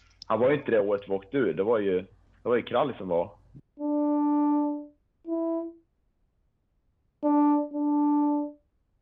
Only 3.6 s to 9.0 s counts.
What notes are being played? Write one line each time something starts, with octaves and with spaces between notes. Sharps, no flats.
D4
E4
D4
D4